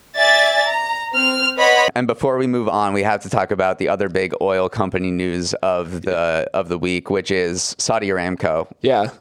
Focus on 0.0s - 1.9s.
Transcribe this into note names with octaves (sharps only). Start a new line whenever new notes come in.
D5 E5 G#5 A6
A#5
C4 F6
B4 C#5 D#5 F#5 B5 C6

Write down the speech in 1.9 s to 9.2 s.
And before we move on, we have to talk about the other big oil company news of the of the week, which is Saudi Aramco. Yeah.